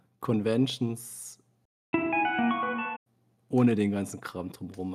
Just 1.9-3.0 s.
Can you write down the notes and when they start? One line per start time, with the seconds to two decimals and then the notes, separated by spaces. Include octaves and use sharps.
1.94 E4
2.13 G#5
2.25 F#5
2.39 A#3
2.51 C#6
2.63 B4
2.78 A5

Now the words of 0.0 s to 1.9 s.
Conventions